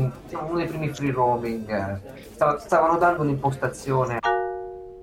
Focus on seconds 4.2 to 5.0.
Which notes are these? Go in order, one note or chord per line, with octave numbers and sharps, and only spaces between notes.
F#4 A#4 F5 G#5 A#5 D6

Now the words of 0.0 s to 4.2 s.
un, uno dei primi free roaming. stavano dando un'impostazione